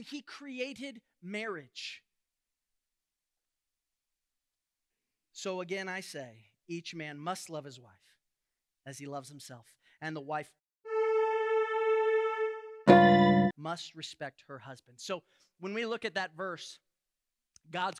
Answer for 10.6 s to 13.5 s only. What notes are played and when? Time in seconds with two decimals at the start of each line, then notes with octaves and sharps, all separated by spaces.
10.84 A4
12.88 C#2 G2 F4 B5 A6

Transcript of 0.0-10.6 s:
He created marriage. So again, I say, each man must love his wife as he loves himself, and the wife